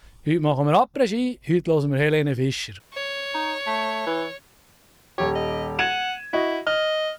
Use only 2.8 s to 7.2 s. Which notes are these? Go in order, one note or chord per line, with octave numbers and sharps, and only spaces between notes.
C#5
D#4
A3
E3
D#1 G4 C#5
D#5
F#5 G#6 D#7 E7
E4 F#4 D#5
D#5 F6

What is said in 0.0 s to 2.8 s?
heute machen wir Après-Ski, heute hören wir Helene Fischer.